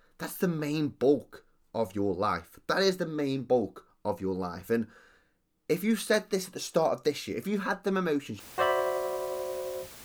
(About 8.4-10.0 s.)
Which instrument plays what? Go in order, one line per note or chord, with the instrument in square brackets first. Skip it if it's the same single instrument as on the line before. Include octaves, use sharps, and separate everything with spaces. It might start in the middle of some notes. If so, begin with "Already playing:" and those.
[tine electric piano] F#4 C5 D5 E5 B5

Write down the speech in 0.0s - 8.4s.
that's the main bulk of your life. That is the main bulk of your life. And if you said this at the start of this year, if you had them emotions,